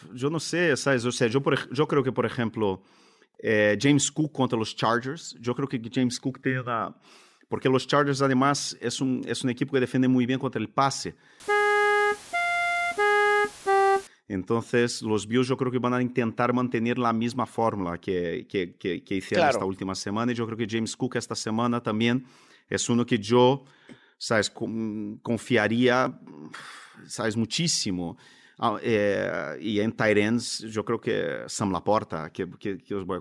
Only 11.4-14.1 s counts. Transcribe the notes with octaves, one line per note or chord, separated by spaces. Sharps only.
G#4
F5
G#4
G4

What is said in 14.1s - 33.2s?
Entonces, los Bills yo creo que van a intentar mantener la misma fórmula que, que, que, hicieron esta última semana. Y yo creo que James Cook esta semana también es uno que yo, ¿sabes? Confiaría, ¿sabes? Muchísimo. Ah, eh, y en Tyrants, yo creo que Sam Laporta, que, que, os voy a